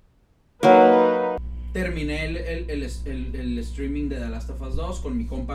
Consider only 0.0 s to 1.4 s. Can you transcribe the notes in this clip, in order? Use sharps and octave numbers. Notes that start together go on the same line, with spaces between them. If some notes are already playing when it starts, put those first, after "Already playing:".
F#3 A#3 D#4 B4